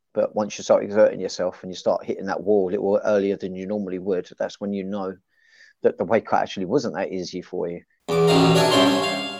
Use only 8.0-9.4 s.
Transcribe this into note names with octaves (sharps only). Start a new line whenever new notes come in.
E2 D6
A1 B2 D#3 F5 A#5
D4 A#4 D5 E5 G#5 A5
C2 G2 C#4 E4 C5 C6
G#5
F5